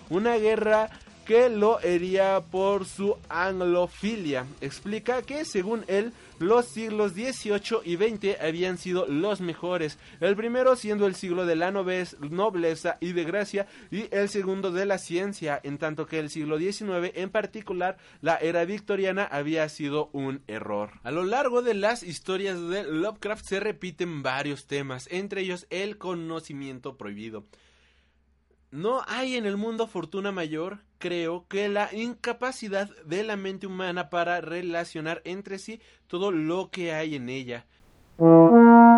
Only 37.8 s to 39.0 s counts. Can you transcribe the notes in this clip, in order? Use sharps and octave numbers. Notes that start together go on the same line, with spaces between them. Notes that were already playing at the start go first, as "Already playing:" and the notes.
E3
A#3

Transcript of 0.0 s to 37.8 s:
una guerra que lo hería por su anglofilia. Explica que según él los siglos XVIII y XX habían sido los mejores, el primero siendo el siglo de la nobleza y de gracia y el segundo de la ciencia, en tanto que el siglo XIX en particular la era victoriana había sido un error. A lo largo de las historias de Lovecraft se repiten varios temas, entre ellos el conocimiento prohibido. No hay en el mundo fortuna mayor, creo, que la incapacidad de la mente humana para relacionar entre sí todo lo que hay en ella.